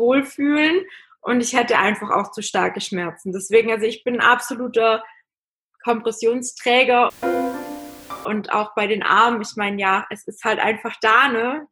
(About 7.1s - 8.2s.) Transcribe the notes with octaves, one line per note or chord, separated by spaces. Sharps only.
C4 F4 B4
D4
D6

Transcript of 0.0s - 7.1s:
wohlfühlen und ich hätte einfach auch zu starke Schmerzen. Deswegen, also ich bin ein absoluter Kompressionsträger